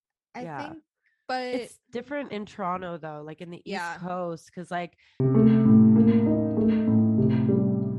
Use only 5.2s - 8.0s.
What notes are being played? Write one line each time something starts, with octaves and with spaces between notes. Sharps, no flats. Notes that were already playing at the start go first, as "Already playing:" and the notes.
Already playing: C3
A3
A2
A#3
D#4
A3
A2
C3
G3